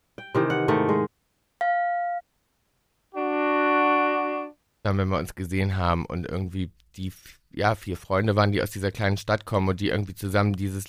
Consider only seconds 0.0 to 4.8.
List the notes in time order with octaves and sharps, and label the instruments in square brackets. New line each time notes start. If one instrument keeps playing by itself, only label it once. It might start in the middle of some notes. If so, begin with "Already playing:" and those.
[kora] G5
C3 D#3 E3
F#5
G#2 D#3 A3
G#3
[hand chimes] F5
[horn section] D4 F#4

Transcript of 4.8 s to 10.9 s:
haben, wenn wir uns gesehen haben und irgendwie die ja vier Freunde waren, die aus dieser kleinen Stadt kommen und die irgendwie zusammen dieses